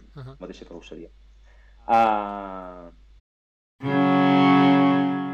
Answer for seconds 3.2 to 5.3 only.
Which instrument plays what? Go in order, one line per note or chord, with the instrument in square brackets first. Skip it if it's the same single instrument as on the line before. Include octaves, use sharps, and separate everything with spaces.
[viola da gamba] C#3 F#3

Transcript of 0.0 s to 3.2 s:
Uh -huh. mateixa carrosseria. Uh,